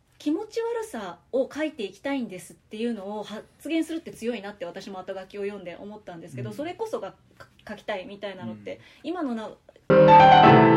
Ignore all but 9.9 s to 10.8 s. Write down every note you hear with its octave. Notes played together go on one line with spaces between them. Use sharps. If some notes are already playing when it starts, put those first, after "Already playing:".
Already playing: D#3 G3 C4
A5
G5
F#5
C3 E3 A3 E5